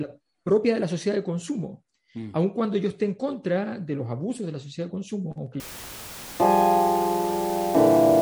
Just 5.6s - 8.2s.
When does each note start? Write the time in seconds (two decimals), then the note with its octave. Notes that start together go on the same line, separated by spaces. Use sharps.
6.40 F3 G3 G#4 G#5
7.74 A#2 D3 E3